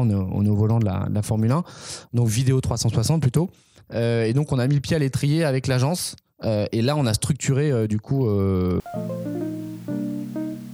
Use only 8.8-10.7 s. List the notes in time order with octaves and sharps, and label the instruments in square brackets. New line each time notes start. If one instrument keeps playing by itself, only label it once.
[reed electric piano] F5
A#2 F3 A3 D#5
C5
D4
F4
D#4
C3 G3 A#3 D4
D#4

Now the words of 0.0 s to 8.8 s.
On est, au volant de la, Formule 1, donc vidéo 360 plutôt. Et donc on a mis le pied à l'étrier avec l'agence. Et là, on a structuré du coup